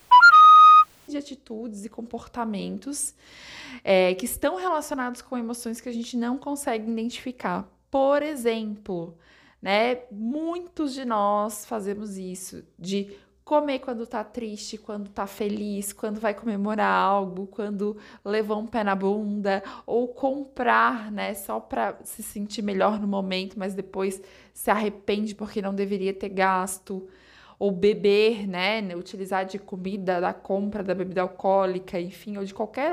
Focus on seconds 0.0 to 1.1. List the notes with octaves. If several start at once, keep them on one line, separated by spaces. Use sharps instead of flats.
B5
F6
D#6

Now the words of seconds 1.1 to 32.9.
de atitudes e comportamentos é, que estão relacionados com emoções que a gente não consegue identificar. Por exemplo, né? Muitos de nós fazemos isso de comer quando tá triste, quando tá feliz, quando vai comemorar algo, quando levou um pé na bunda, ou comprar, né, só para se sentir melhor no momento, mas depois se arrepende porque não deveria ter gasto, ou beber, né, utilizar de comida, da compra da bebida alcoólica, enfim, ou de qualquer